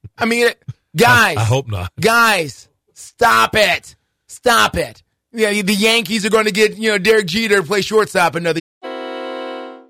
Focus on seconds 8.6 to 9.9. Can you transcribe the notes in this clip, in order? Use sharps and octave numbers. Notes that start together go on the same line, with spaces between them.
C4 E4 F#4 A#4 C5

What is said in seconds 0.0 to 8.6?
I mean, Guys, I, I hope not. Guys, stop it. Stop it. Yeah, the Yankees are going to get, you know, Derek Jeter to play shortstop another